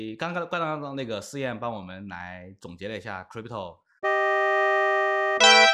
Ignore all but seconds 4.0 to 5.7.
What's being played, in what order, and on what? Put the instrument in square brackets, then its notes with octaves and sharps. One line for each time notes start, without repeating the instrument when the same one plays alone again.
[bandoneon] G4 D#5
[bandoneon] A3 B4 [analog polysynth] E5 G5